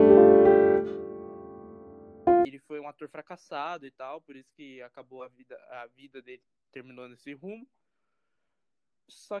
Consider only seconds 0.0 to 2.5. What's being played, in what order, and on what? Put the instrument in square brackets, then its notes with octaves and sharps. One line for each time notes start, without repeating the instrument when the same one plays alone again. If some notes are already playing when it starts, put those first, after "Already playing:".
Already playing: [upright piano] G3 A3 D4
G4
F4
G4
F4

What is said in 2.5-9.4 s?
ele foi um ator fracassado e tal, por isso que acabou a vida, a vida dele terminou nesse rumo. Só